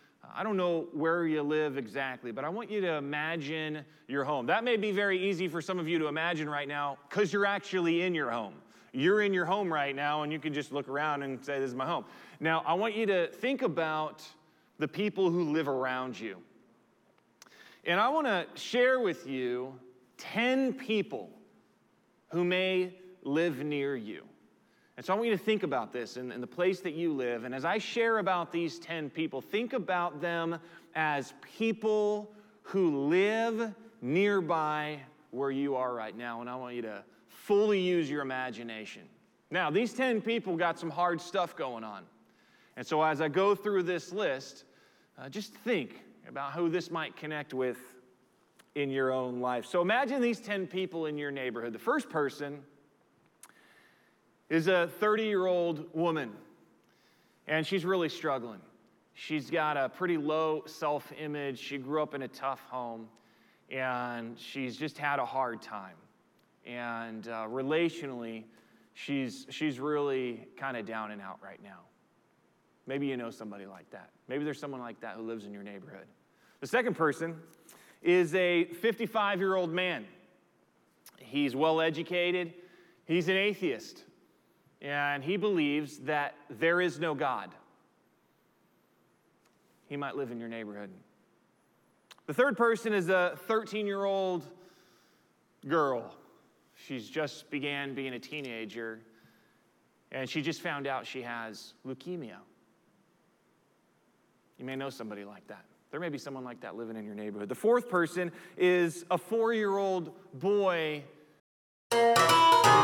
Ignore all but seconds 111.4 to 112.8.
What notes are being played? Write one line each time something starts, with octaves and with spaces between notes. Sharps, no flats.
A#3
E3 E5
E4
A#4
C3 D#3 G#4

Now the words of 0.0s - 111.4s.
I don't know where you live exactly, but I want you to imagine your home. That may be very easy for some of you to imagine right now because you're actually in your home. You're in your home right now, and you can just look around and say, This is my home. Now, I want you to think about the people who live around you. And I want to share with you 10 people who may live near you. And so I want you to think about this in, in, the place that you live. And as I share about these 10 people, think about them as people who live nearby where you are right now. And I want you to fully use your imagination. Now, these 10 people got some hard stuff going on. And so as I go through this list, uh, just think about who this might connect with in your own life. So imagine these 10 people in your neighborhood. The first person is a 30 year old woman, and she's really struggling. She's got a pretty low self image. She grew up in a tough home, and she's just had a hard time. And uh, relationally, she's, she's really kind of down and out right now. Maybe you know somebody like that. Maybe there's someone like that who lives in your neighborhood. The second person is a 55 year old man. He's well educated, he's an atheist and he believes that there is no God. He might live in your neighborhood. The third person is a 13 year old girl. She's just began being a teenager, and she just found out she has leukemia. You may know somebody like that. There may be someone like that living in your neighborhood. The fourth person is a four year old boy